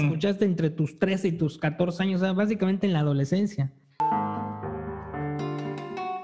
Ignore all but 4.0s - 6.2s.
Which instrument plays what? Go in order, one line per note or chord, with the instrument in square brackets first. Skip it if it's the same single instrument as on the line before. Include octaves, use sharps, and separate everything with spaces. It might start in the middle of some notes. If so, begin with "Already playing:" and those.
Already playing: [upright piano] D#3 [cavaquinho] A4
[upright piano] G#2
G#2
D#2
G3
D3
[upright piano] G3 [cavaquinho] F4
[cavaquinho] F4
[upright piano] G3
[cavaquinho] F4
[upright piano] G3
[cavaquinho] F#4